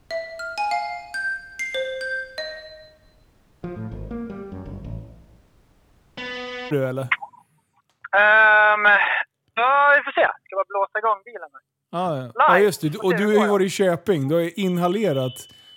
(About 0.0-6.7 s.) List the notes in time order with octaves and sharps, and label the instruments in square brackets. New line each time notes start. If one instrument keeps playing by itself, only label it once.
[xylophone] E5
F6
G#5
F5
G6
C7
C5
G6
D#5
[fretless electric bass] F3
A2
G#1
A#3
G3
F#2
G1
A1
[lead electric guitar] B3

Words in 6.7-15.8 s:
du eller? Ehm, ja, vi får se. Ska bara blåsa igång bilen. Ja, ja. ja just det. Och du har ju varit i Köping. Du har ju inhalerat...